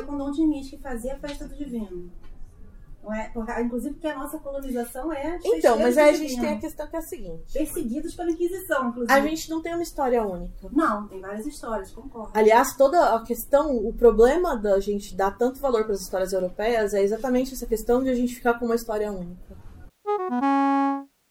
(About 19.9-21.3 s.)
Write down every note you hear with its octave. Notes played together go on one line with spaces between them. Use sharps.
G#4
F#4
B3
C#4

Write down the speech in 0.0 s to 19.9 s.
ver com Dom Dinis, que fazia a festa do divino. Não é? Porque, inclusive porque a nossa colonização é. Então, mas aí a gente tem a questão que é a seguinte: Perseguidos pela Inquisição, inclusive. a gente não tem uma história única. Não, tem várias histórias, concordo. Aliás, toda a questão, o problema da gente dar tanto valor para as histórias europeias é exatamente essa questão de a gente ficar com uma história única.